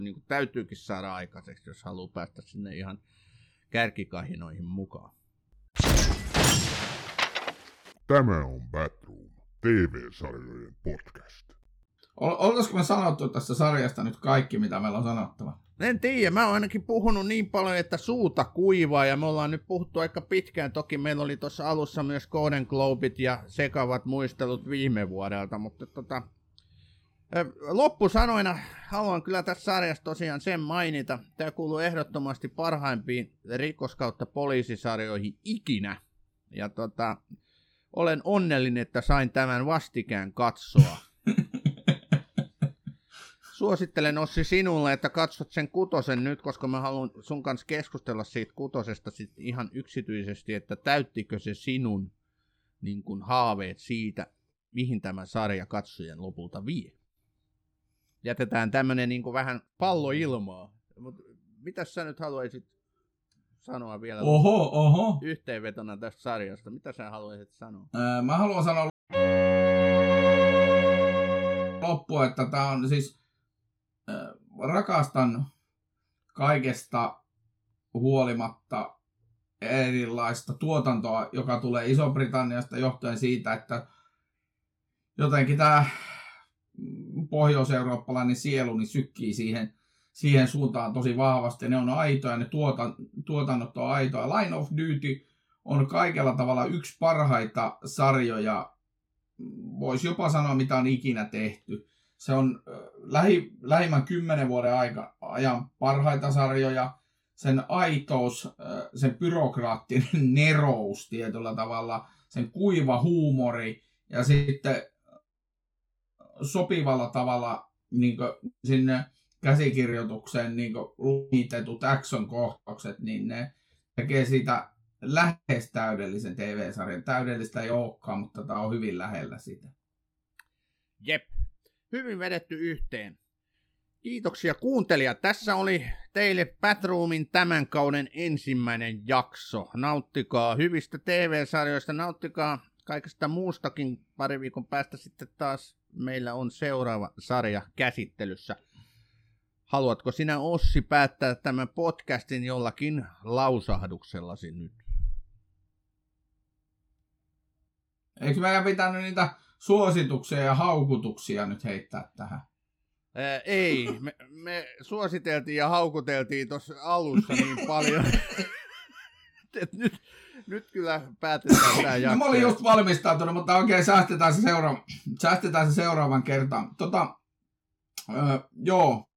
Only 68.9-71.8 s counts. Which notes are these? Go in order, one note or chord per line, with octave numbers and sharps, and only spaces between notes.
F#2 C#5